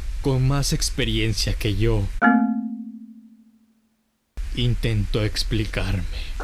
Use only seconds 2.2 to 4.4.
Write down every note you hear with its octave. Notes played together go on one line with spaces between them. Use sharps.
A3 A#3 C4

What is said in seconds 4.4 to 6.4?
intentó explicarme.